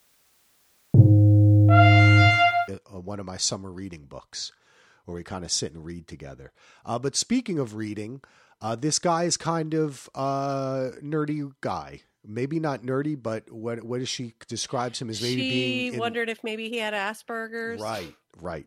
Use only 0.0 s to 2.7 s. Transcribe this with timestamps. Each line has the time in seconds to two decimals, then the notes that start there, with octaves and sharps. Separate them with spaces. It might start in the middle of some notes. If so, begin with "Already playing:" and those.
0.94 G#2
1.70 F5